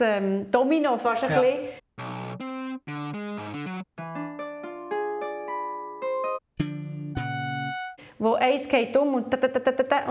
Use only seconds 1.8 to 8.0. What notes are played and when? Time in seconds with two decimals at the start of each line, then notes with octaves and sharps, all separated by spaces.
1.98 B1
2.40 C4
2.88 D3
3.14 G#3
3.38 G#2
3.53 D3
3.66 F#3
3.98 E3
4.15 D4
4.39 D5
4.63 F4
4.91 G#4
5.21 D5
5.48 B5
6.02 C5
6.24 D#5
6.59 D3 F3 D4
7.16 A#2 C#3 F#5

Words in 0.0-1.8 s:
ähm, Domino fast ein ja. bisschen